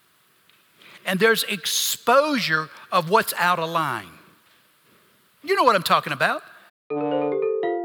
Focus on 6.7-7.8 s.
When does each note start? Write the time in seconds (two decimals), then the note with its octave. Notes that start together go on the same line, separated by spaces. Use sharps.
6.90 D3 A4
7.01 A#4
7.11 C5
7.22 A4
7.32 G4
7.42 A4
7.63 F4 F5